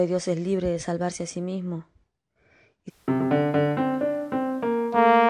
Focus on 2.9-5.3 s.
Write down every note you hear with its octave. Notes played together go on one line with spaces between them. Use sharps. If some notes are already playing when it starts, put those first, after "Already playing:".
C3
C3
D3
D3
C4
D4
C4
A#3
A3 A#3